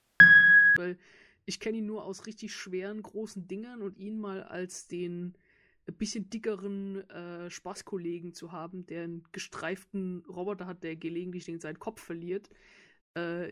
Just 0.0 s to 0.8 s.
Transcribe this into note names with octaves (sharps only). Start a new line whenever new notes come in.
G#6